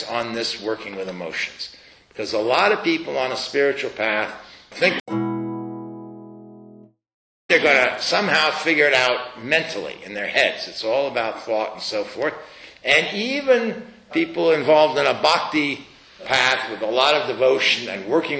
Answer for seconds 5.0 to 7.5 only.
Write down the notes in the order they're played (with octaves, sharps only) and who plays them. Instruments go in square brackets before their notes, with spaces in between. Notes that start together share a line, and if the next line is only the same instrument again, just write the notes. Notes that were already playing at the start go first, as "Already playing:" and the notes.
[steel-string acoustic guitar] B2 G#3 E4 F#5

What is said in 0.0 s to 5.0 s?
on this working with emotions. Because a lot of people on a spiritual path think